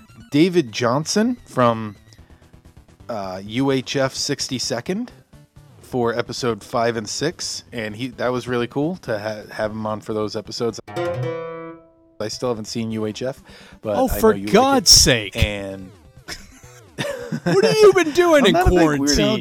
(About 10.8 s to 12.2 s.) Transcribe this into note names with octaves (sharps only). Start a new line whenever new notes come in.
G#2
F3
F#2
B2
E3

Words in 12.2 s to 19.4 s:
I still haven't seen UHF, but oh, I know for like God's it. sake! And what have you been doing I'm in not a big quarantine?